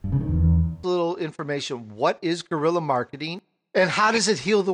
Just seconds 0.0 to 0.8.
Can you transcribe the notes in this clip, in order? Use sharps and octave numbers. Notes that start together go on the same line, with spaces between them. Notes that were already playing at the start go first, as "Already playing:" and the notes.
G2
C#3
D#3
E2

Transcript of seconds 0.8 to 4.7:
a little information? What is guerrilla marketing and how does it heal the